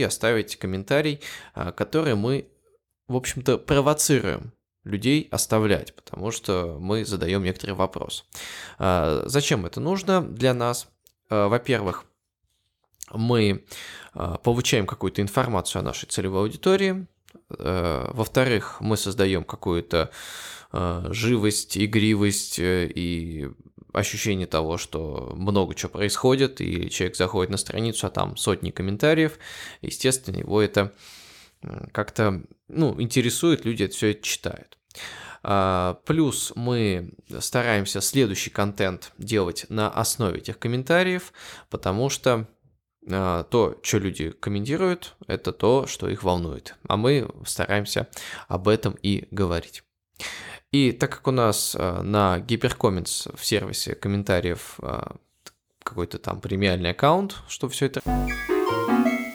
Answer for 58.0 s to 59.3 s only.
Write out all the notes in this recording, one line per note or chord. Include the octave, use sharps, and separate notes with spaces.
G1 B3
D6 G#6 B6 C#7 D7
D#4 F4 F#4 G#4
A2 A#4 A#5 C6
A#3 B3 C#4 F#4
E5 C7 C#7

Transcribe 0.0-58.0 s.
оставить комментарий, который мы, в общем-то, провоцируем людей оставлять, потому что мы задаем некоторый вопрос. А, зачем это нужно для нас? А, во-первых, мы а, получаем какую-то информацию о нашей целевой аудитории. Во-вторых, мы создаем какую-то живость, игривость э, и ощущение того, что много чего происходит, и человек заходит на страницу, а там сотни комментариев. Естественно, его это как-то ну, интересует, люди это все это читают. А, плюс мы стараемся следующий контент делать на основе этих комментариев, потому что а, то, что люди комментируют, это то, что их волнует. А мы стараемся об этом и говорить. И так как у нас а, на HyperComments в сервисе комментариев какой-то там премиальный аккаунт, чтобы все это